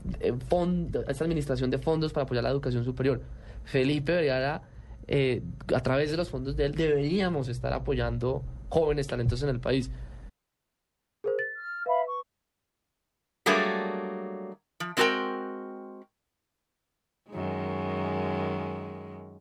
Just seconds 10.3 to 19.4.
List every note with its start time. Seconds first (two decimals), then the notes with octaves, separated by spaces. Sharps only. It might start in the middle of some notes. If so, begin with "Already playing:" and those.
11.24 G#4 A#4 C5
11.39 A6
11.56 F6
11.86 B4 E5 F5 B5
12.07 C#6
13.46 F#3 G3 A3 A#3 D4 G#4
14.80 F3
14.97 G#3 C4 F#4 A4 A#4 G5
17.30 F#2 D#3 G#3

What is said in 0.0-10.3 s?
eh, fondo, esta administración de fondos para apoyar la educación superior. Felipe Vergara, eh, a través de los fondos de él, deberíamos estar apoyando jóvenes talentos en el país.